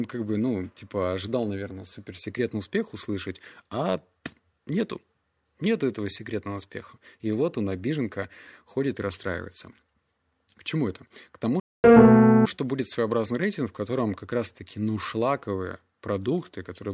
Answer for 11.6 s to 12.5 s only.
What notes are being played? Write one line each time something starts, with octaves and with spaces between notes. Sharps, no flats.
A#3
B2 A3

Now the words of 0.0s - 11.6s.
как бы, ну, типа, ожидал, наверное, суперсекретный успех услышать, а нету. Нету этого секретного успеха. И вот он, обиженка, ходит и расстраивается. К чему это? К тому,